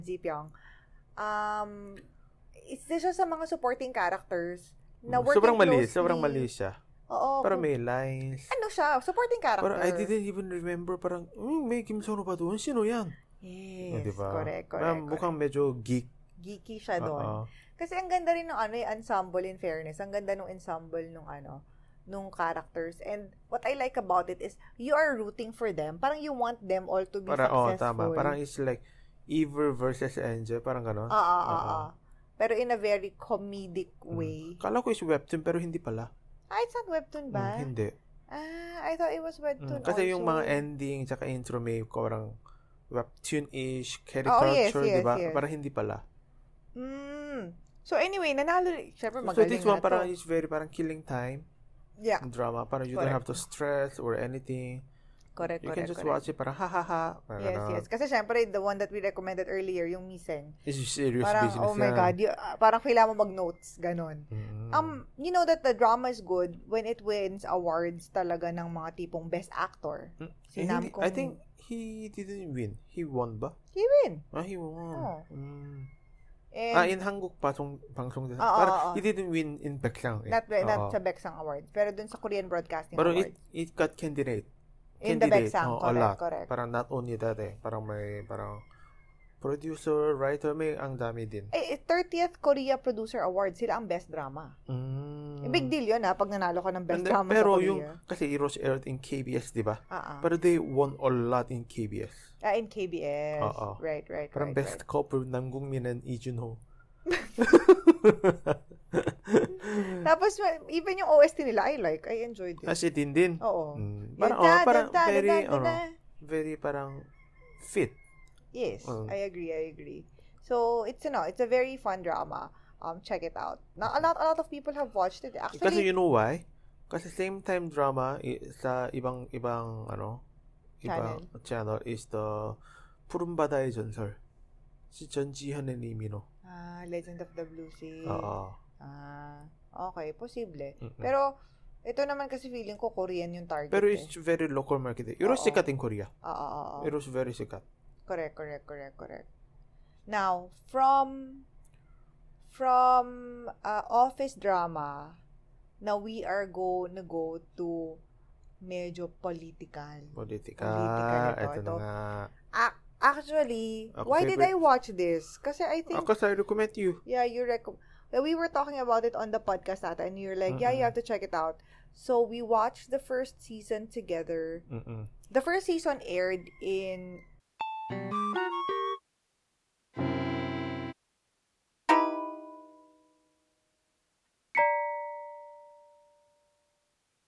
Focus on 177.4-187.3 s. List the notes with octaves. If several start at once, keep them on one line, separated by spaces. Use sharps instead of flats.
A5
B2 F#3 G3
G#3 D6
F4 F#4 G#5 A#5
C#6
G4 A#4
C2 F#2 C4 E4 C5
D#4 E4 G4 B4
D5 A#5 B6 C#7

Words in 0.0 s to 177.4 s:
Ji Pyong, um, isa siya sa mga supporting characters na working Sobrang mali, closely. sobrang mali siya. Oo. Parang may lines. Ano siya? Supporting character. Parang I didn't even remember parang, mm, may Kim Son Ho pa doon. Sino yan? Yes, diba? correct, correct, Parang mukhang medyo geek. Geeky siya doon. Oo. Kasi ang ganda rin ng ano, yung ensemble in fairness. Ang ganda ng ensemble nung ano, nung characters. And what I like about it is you are rooting for them. Parang you want them all to be Parang, oh, successful. tama. Parang it's like Eve versus Angel. Parang gano'n. Oo, oo, oo. Pero in a very comedic way. Kala ko is webtoon pero hindi pala. Ah, it's not webtoon ba? Mm, hindi. Ah, I thought it was webtoon Mm, Kasi also. yung mga ending tsaka intro may parang webtoon-ish Oh, yes, caricature, yes, di ba? yes. Parang hindi pala. Mm. So anyway, nanalo. Siyempre, So magaling this one parang is very parang killing time Yeah. drama. Parang you don't Correct. have to stress or anything. Correct, You correct, can just correct. watch it parang ha ha ha. Parang Yes, yes. Kasi syempre, the one that we recommended earlier, yung Miseng. It's serious Parang, business oh my yan. God, you, ah, parang kailangan mo mag-notes, ganon. Mm. Um, you know that the drama is good when it wins awards talaga ng mga tipong best actor. Mm. Si Eh, Nam hindi- Kung- I think he didn't win. He won ba? He win. Ah, he won. Oh. Mm. And ah, in Hanguk pasong pangsong Oo, parang oo, oo. he didn't win in Baeksang. Eh. not, not Oo. sa Beksang Awards, pero dun sa Korean Broadcasting Pero Awards. it, it got candidate. In the Baeksang, a correct, lot. correct. Parang not only that eh. Parang may, parang producer, writer, may ang dami din. Eh, 30th Korea Producer Award, sila ang best drama. Mm. Eh, Big deal yun ha, pag nanalo ka ng best then- drama pero yung, kasi it was aired in KBS, di ba? Ah, ah. Pero they won a lot in KBS. Ah, in KBS. Oo. Right, right, Parang right, best right. couple ng Gungmin and Lee Junho. Tapos, even yung OST nila, I like. I enjoyed it. Kasi din din. Oo. Mm, parang, oh, parang da, da, very, da, da, ano, very parang fit. Yes, Mm. I agree, I agree. So, it's, know, it's a very fun drama Um, check it out. Now, a lot, a lot of people have watched it. Kasi Actually, you know why? Kasi same time drama i- sa ibang ibang ano ibang channel, is the 푸른 바다의 전설. Si 전지현의 니미노. ah, Legend of the Blue Sea. Oo. Ah, okay, posible. Mm-mm. Pero, ito naman kasi feeling ko Korean yung target. Pero eh. it's very local market. It was Oo. sikat in Korea. Oo, oo, oo. It was very sikat. Correct, correct, correct, correct. Now, from from uh, office drama, now we are go na go to medyo political. Politika. Political ito, Ito na nga. A- actually, Ako why did I favorite. watch this? Kasi I think, Ako sa recommend you. yeah, you recommend, we were talking about it on the podcast ata, and you're like, yeah, you have to check it out. So, we watched the first season together. Mm-mm. The first season aired in